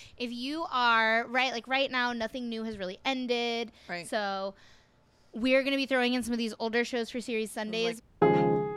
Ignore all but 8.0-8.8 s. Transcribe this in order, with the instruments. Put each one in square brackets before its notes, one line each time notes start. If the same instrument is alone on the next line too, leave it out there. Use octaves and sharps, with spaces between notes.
[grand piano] D#2 C#3 F3 G#3 [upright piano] G#4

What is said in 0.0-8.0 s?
If you are right, like right now, nothing new has really ended. Right. So we're going to be throwing in some of these older shows for series Sundays like